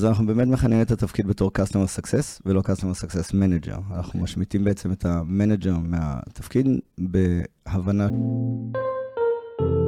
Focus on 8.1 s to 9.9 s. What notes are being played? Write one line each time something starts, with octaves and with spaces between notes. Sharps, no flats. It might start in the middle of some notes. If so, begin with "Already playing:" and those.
Already playing: A#2 A3 C4
C5
A#4
F2 C3 E3 A4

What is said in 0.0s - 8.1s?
אנחנו באמת מכנים את התפקיד בתור Customer Success ולא Customer Success Manager. אנחנו משמיטים בעצם את ה manager מהתפקיד בהבנה